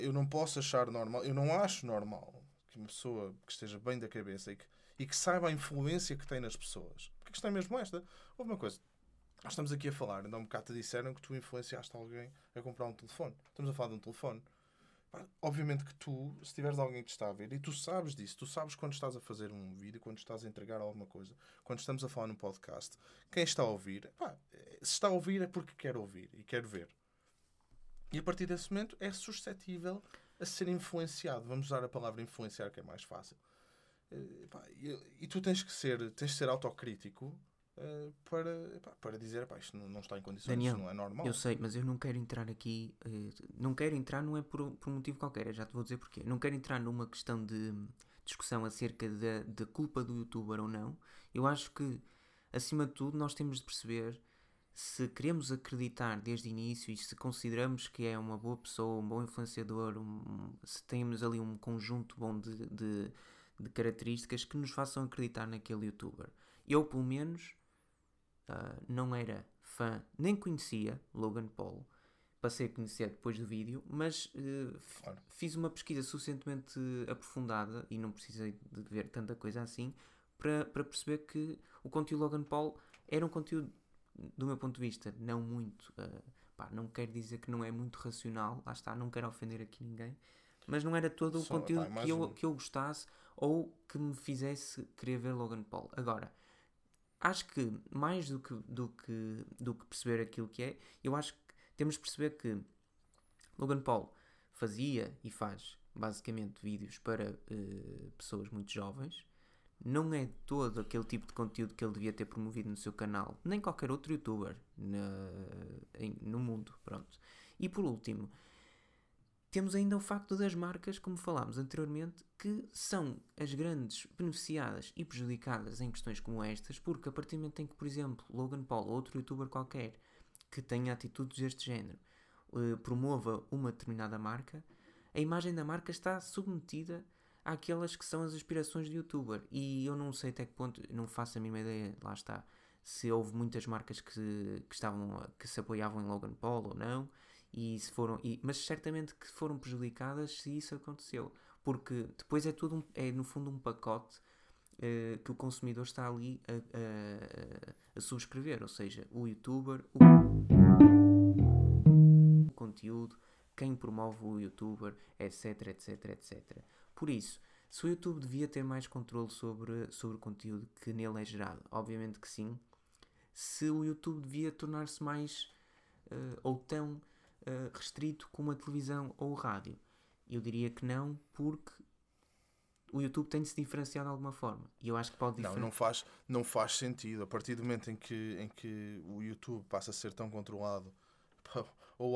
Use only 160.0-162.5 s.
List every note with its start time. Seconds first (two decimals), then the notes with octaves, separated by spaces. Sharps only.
160.01 E3 B3
160.17 G#1
160.50 G1 C2 F#2
160.80 G#2 D4
161.38 E1
161.86 D#3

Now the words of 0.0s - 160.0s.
eu não posso achar normal, eu não acho normal que uma pessoa que esteja bem da cabeça e que, e que saiba a influência que tem nas pessoas. Porque a questão é mesmo esta. Houve uma coisa. Nós estamos aqui a falar, ainda há um bocado te disseram que tu influenciaste alguém a comprar um telefone. Estamos a falar de um telefone. Obviamente que tu, se tiveres alguém que te está a ver, e tu sabes disso, tu sabes quando estás a fazer um vídeo, quando estás a entregar alguma coisa, quando estamos a falar num podcast, quem está a ouvir, pá, se está a ouvir é porque quer ouvir e quer ver. E a partir desse momento é suscetível a ser influenciado. Vamos usar a palavra influenciar, que é mais fácil. Eh, e, tu tens que ser, tens que ser autocrítico eh, para, para dizer pá, isto não está em condições, Daniel, isto não é normal. Eu sei, mas eu não quero entrar aqui. Eh, não quero entrar, não é por, por um motivo qualquer, já te vou dizer porquê. Não quero entrar numa questão de discussão acerca da, da culpa do youtuber ou não. Eu acho que, acima de tudo, nós temos de perceber se queremos acreditar desde o início e se consideramos que é uma boa pessoa, um bom influenciador, um, se temos ali um conjunto bom de, de, de, características que nos façam acreditar naquele youtuber. Eu, pelo menos, uh, não era fã, nem conhecia Logan Paul. Passei a conhecer depois do vídeo, mas uh, claro. fiz uma pesquisa suficientemente aprofundada e não precisei de ver tanta coisa assim para, para perceber que o conteúdo Logan Paul era um conteúdo do meu ponto de vista, não muito. Uh, pá, não quero dizer que não é muito racional, lá está, não quero ofender aqui ninguém, mas não era todo o Só, conteúdo que, eu, um... que eu gostasse ou que me fizesse querer ver Logan Paul. Agora, acho que mais do que, do que, do que perceber aquilo que é, eu acho que temos de perceber que Logan Paul fazia e faz basicamente vídeos para uh, pessoas muito jovens não é todo aquele tipo de conteúdo que ele devia ter promovido no seu canal, nem qualquer outro youtuber na, em, no mundo. Pronto. E por último, temos ainda o facto das marcas, como falámos anteriormente, que são as grandes beneficiadas e prejudicadas em questões como estas, porque a partir do momento em que, por exemplo, Logan Paul ou outro youtuber qualquer que tenha atitudes deste género eh, promova uma determinada marca, a imagem da marca está submetida àquelas que são as aspirações de youtuber. E eu não sei até que ponto, não faço a mínima ideia, lá está, se houve muitas marcas que, que, estavam, que se apoiavam em Logan Paul ou não, e se foram, e, mas certamente que foram prejudicadas se isso aconteceu. Porque depois é tudo, um, é no fundo um pacote uh, que o consumidor está ali a, a, a subscrever, ou seja, o youtuber, o